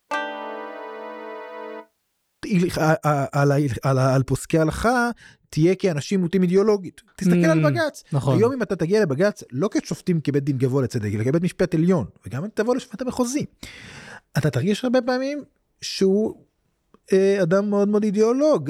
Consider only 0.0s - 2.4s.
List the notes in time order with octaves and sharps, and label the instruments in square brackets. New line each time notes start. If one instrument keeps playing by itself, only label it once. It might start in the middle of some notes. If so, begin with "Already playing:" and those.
[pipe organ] A3 D#4 B4 [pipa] D4 G4